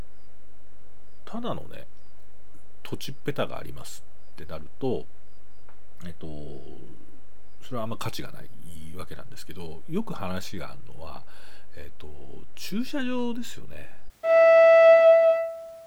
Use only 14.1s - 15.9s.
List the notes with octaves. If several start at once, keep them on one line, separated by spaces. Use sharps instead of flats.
E5